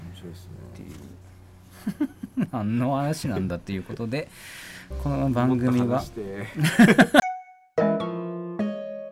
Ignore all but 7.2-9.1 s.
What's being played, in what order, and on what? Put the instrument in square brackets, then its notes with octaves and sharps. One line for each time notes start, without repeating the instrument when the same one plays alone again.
[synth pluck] F#5
[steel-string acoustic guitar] E3 [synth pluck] G#3 C#4 D#5 [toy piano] A#4 E5
[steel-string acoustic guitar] F3 [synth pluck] C#6
[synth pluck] G#3 [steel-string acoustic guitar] C#5 D#5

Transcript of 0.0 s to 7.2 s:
面白いですね。っていう。何の話なんだっていうことでこの番組は